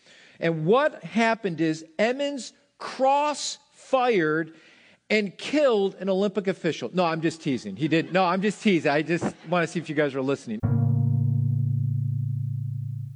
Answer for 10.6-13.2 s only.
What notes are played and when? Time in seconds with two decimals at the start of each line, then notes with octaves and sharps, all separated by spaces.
10.63 A2 C#3 A#3